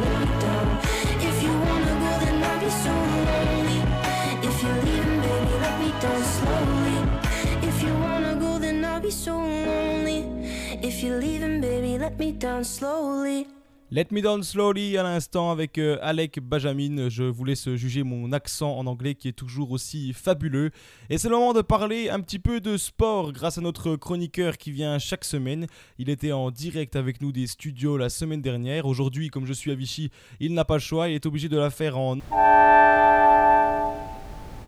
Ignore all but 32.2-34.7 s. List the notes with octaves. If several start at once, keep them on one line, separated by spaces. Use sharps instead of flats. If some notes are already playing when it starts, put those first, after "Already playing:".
D4 G#4 E5 G5 A5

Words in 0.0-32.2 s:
let me down. If you wanna go, then I'll be so lonely. If you're leaving, baby, let me down slowly. If you wanna go, then I'll be so lonely. If you're leaving, baby, let me down slowly. Let Me Down Slowly à l'instant avec euh, Alec Benjamin. Je vous laisse juger mon accent en anglais qui est toujours aussi fabuleux. Et c'est le moment de parler un petit peu de sport grâce à notre chroniqueur qui vient chaque semaine. Il était en direct avec nous des studios la semaine dernière. Aujourd'hui, comme je suis à Vichy, il n'a pas le choix. Il est obligé de la faire en